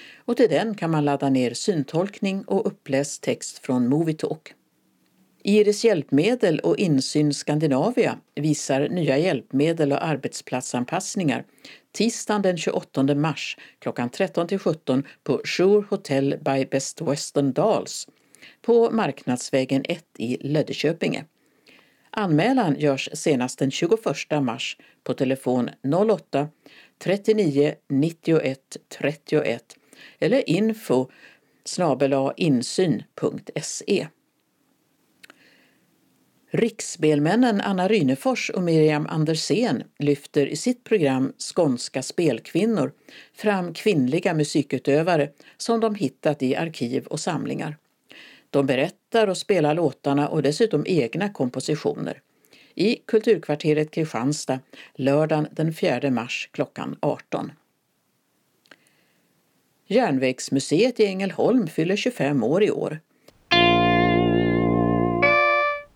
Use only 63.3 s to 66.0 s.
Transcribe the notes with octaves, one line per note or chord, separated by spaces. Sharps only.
A#1 F4
D5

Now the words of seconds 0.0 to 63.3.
och till den kan man ladda ner syntolkning och uppläst text från Movietalk. Iris hjälpmedel och Insyn Skandinavia visar nya hjälpmedel och arbetsplatsanpassningar tisdagen den 28 mars klockan 13-17 på Jour Hotel by Best Western Dals på Marknadsvägen 1 i Löddeköpinge. Anmälan görs senast den 21 mars på telefon 08 39 91 31 eller info insyn.se. Riksspelmännen Anna Rynefors och Miriam Andersén lyfter i sitt program Skånska spelkvinnor fram kvinnliga musikutövare som de hittat i arkiv och samlingar. De berättar och spelar låtarna och dessutom egna kompositioner. I Kulturkvarteret Kristianstad lördagen den 4 mars klockan 18. Järnvägsmuseet i Ängelholm fyller 25 år i år.